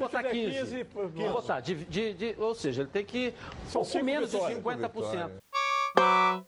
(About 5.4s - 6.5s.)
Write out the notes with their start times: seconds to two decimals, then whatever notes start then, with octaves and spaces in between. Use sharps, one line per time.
5.55 C#5 D6
5.97 F#3 B4 C5 E5 D6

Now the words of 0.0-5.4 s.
Vamos botar Se tiver 15. 15, pô, Vamos botar, de, de- de- ou seja, ele tem que São cinco menos de vitórias. 50%.